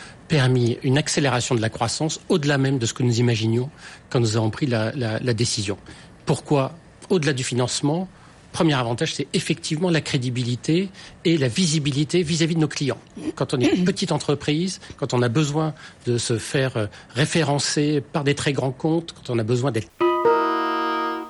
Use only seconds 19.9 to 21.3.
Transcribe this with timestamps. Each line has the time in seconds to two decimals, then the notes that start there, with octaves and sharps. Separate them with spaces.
20.01 F4 D#5 B5
20.25 A#3 E4 F#4 A#4 D#5